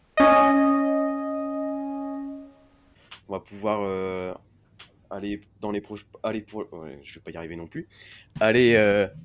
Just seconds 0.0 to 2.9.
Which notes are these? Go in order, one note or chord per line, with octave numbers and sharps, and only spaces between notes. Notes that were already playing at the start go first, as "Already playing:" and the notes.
C#4 D#5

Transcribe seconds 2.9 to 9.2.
on va pouvoir aller dans les proches, aller pour, je vais pas y arriver non plus. Aller euh,